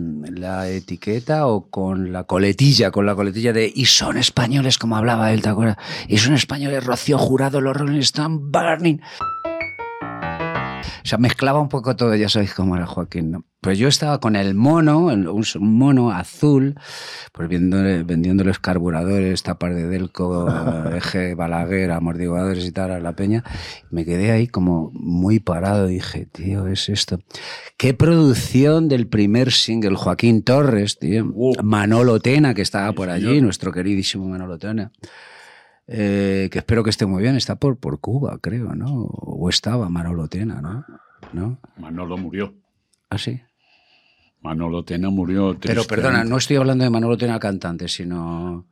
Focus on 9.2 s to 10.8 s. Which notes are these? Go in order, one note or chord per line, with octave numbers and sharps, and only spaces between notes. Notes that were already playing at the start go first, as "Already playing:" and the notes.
E6
E4
C#7
A#4
A#1
E2
E3
C2